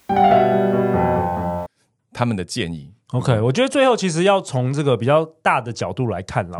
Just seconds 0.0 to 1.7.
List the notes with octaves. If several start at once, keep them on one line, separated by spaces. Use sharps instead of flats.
G3 G5
F#5
F5
B2 E5 F#5
G3
B2
F2
F2
F2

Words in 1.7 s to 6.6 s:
他们的建议？OK，我觉得最后其实要从这个比较大的角度来看啦。